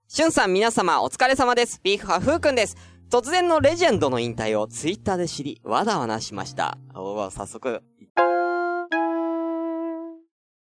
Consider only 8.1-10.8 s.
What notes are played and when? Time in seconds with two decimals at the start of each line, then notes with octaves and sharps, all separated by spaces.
8.17 F4 C5 F5 G#5
8.92 E4 G#5